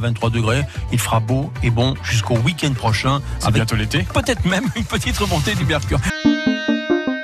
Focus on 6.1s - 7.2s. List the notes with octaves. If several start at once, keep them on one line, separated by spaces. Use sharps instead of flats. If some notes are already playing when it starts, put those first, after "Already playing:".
Already playing: D#4
A#3 D4
A3 C4
A#3 D4
D4 F4
C4